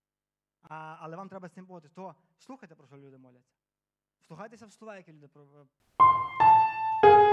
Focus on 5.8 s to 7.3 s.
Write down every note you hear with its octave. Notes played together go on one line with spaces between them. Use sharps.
C6
A5
G#4